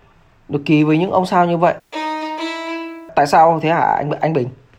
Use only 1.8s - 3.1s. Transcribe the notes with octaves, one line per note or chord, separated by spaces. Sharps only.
D#4
E4